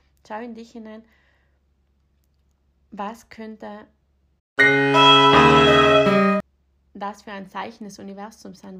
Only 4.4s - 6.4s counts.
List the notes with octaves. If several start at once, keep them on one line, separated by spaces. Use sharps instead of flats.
C#3 F#6 A#6 C7
E5 B5
D#2 E5 D#6
D#5
G3 D#5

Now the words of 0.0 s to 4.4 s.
Schau in dich hinein, was könnte